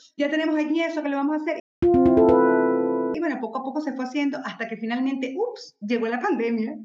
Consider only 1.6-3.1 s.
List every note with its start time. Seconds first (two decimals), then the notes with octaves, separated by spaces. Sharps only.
1.83 F4
1.94 C4
2.06 E4
2.17 A4
2.29 B4